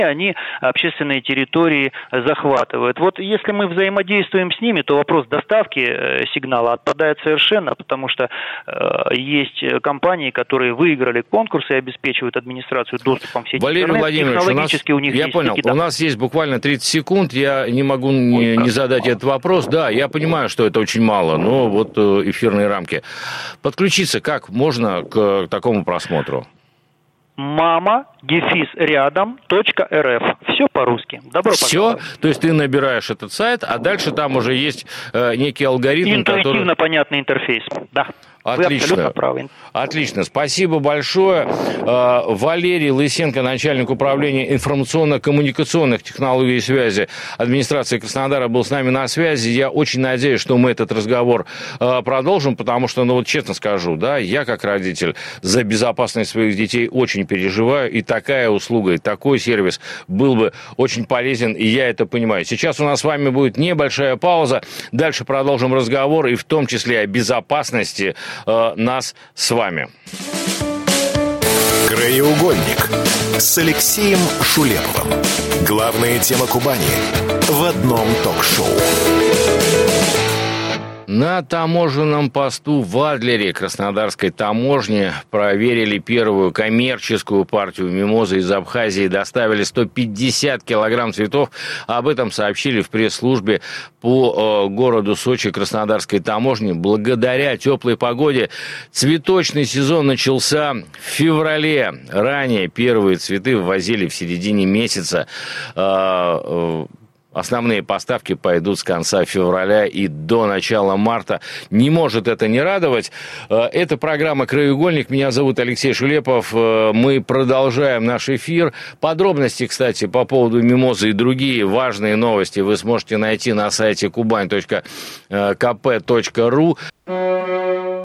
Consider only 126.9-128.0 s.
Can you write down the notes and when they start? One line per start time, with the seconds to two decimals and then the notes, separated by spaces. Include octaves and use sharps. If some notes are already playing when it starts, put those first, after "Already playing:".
127.08 F#3
127.44 F#3